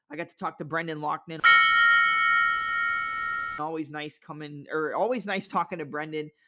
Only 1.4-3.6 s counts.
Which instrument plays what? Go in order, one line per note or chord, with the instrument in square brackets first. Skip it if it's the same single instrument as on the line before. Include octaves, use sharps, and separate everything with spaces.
[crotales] E6 F6 A#6 C#7